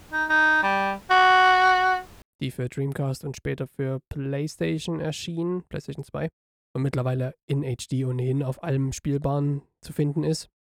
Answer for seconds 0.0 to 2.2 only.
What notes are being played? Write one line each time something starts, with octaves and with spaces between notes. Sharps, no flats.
D#4
D#4
G3
F#4